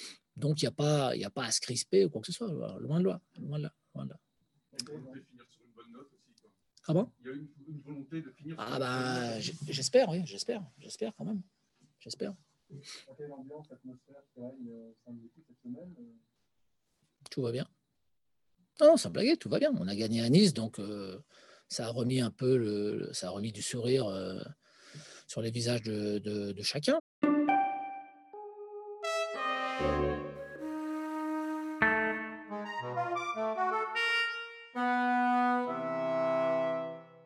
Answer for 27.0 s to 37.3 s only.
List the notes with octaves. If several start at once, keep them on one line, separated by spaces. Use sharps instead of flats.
D4
G5
G#4
E5
C4 D5 D#5
D2 A3 B3 F#4 C5 C#5
C#5
D#4
A3
G#3
A#5
B2
F4
D6
A3
F#4
A4
A#4
B3
C3 E3 E5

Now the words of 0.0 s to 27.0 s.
Donc, il n'y a, pas, a pas à se crisper ou quoi que ce soit, loin de là. Loin de là, loin de là. Comment Il y a une, une volonté de finir Ah, bah, j'espère, oui, j'espère, j'espère quand même. J'espère. Quelle ambiance, atmosphère euh, cette semaine Tout va bien. Non, sans blaguer, tout va bien. On a gagné à Nice, donc euh, ça a remis un peu le, ça a remis du sourire euh, sur les visages de, chacun.